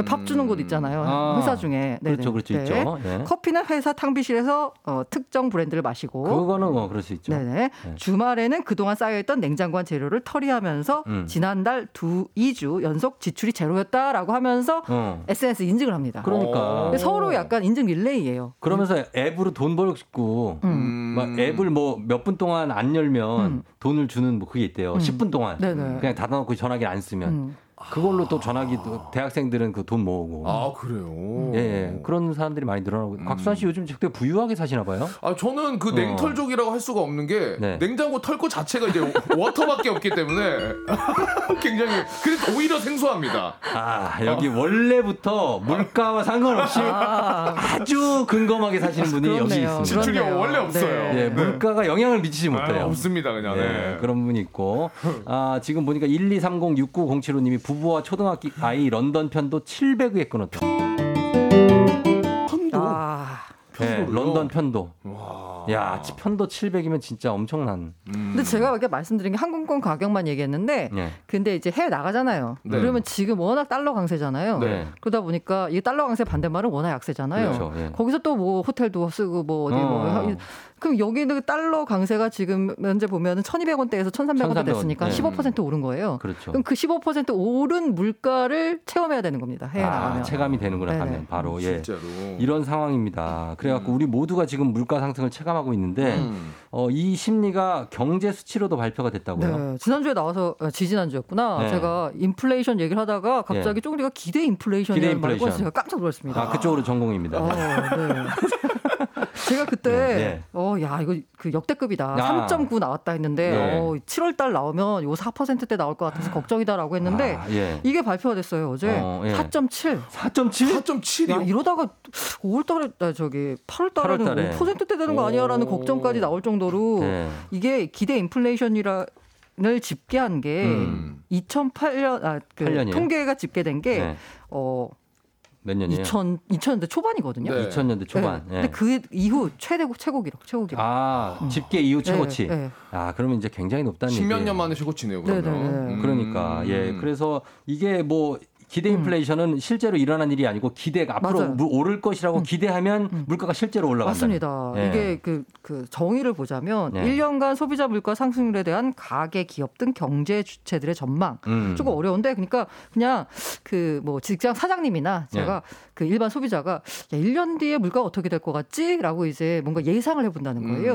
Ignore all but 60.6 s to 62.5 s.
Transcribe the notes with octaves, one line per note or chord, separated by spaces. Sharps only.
D4 E4
A3
D3
D4
B3
G3
B2
C#4 D4
G3 E4
A3 D4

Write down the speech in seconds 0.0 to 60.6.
밥 주는 곳 있잖아요. 아. 회사 중에. 네네. 그렇죠, 그렇죠, 있죠. 예. 커피는 회사 탕비실에서 어, 특정 브랜드를 마시고. 그거는 뭐 그럴 수 있죠. 네네. 네. 주말에는 그동안 쌓여있던 냉장고 안 재료를 털이하면서 음. 지난달 두, 2주 연속 지출이 제로였다라고 하면서 어. SNS 인증을 합니다. 그러니까. 서로 약간 인증 릴레이예요. 그러면서 앱으로 돈 벌고 음. 막 앱을 뭐 몇 분 동안 안 열면 돈을 주는 뭐 그게 있대요. 음. 10분 동안 네네. 그냥 닫아놓고 전화기 안 쓰면 음. 그걸로 또 전화기도 대학생들은 그 돈 모으고 아 그래요. 예, 예. 그런 사람들이 많이 늘어나고 곽수환 씨 요즘 되게 부유하게 사시나 봐요. 아 저는 그 어. 냉털족이라고 할 수가 없는 게 네. 냉장고 털거 자체가 이제 워터밖에 없기 때문에 굉장히 그래서 오히려 생소합니다. 아 여기 원래부터 물가와 상관없이 아 주 근검하게 사시는 분이 여기 그렇네요. 있습니다. 지출이. 원래 없어요. 예, 물가가 영향을 미치지 못해요. 아, 없습니다 그냥. 네, 네. 그런 분이 있고 아 지금 보니까 123069075님이 부부와 초등학교 아이 런던 편도 700에 끊었다.